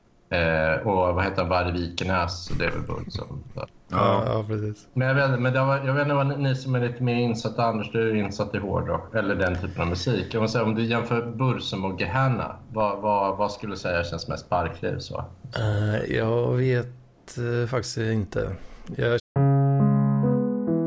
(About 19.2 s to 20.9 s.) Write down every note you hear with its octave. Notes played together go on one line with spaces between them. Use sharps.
C#3
G#3
B3
E3